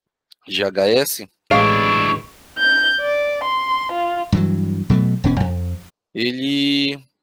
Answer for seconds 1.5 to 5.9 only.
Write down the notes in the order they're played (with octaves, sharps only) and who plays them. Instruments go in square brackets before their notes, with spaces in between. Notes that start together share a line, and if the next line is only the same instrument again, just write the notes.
[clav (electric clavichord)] A1 G#3 C#5 [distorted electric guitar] D4 E4 [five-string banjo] F5 [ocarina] C#6
[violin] G6
D5
C6
F4
[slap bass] G2 E3 F#3
B2 F#3 G#3 A3
E1 B2 C#4
F2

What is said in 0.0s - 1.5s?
GHS,